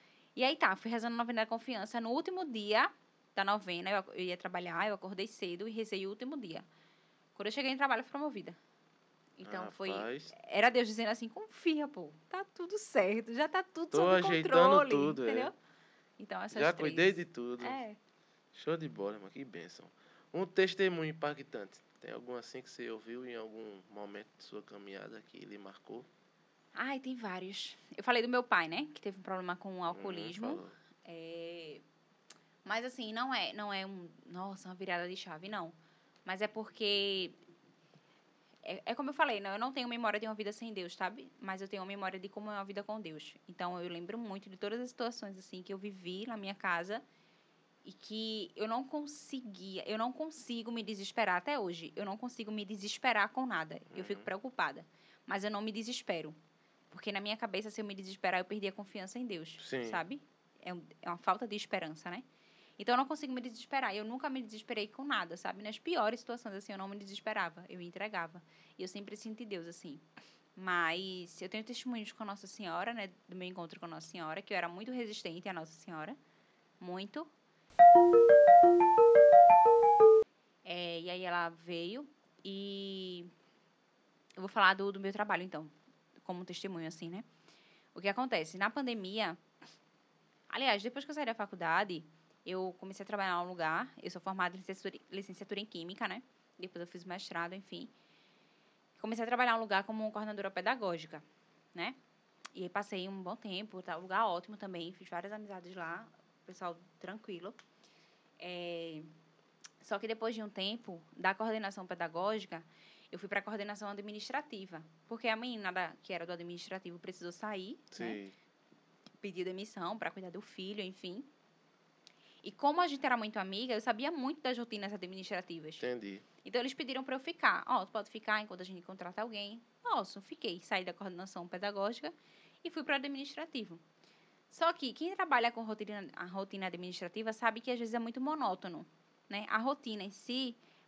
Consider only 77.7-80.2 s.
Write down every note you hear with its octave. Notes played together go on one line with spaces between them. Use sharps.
F5
F4
A#4
D5
F5
F4
A5
A#4
D5
F5
A5
A#4
G#5
A4